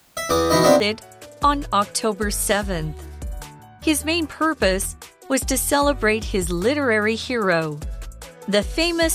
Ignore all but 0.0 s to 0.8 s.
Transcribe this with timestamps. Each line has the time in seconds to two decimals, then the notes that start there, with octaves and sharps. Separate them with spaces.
0.17 E5
0.29 E2 E3 D6 D#6
0.50 B2 E3 D#4 E4 D#5
0.63 G#3 B3 C4 D4 E4